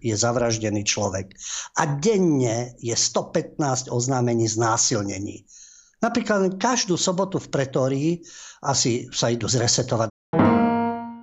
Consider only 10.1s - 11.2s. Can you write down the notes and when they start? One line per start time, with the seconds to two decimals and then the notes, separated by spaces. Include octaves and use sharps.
10.33 E3
10.39 G#2
10.45 A#3